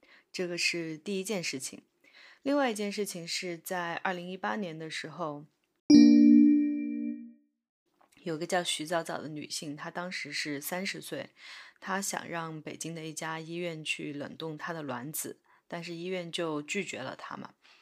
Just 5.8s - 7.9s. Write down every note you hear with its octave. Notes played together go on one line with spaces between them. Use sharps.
A#3 D4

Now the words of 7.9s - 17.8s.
有个叫徐早早的女性，她当时是三十岁，她想让北京的一家医院去冷冻她的卵子，但是医院就拒绝了她嘛。